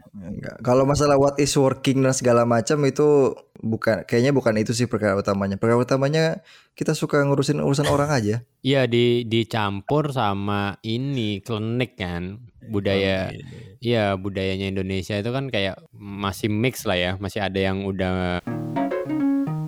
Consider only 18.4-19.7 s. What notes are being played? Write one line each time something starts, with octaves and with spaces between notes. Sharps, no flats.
A#2 D#3
G2 C#4 E4 E5 F5 A#5
E4 F#4 A4 C5 C#5 C6
C#3 D#4
C#4
D#3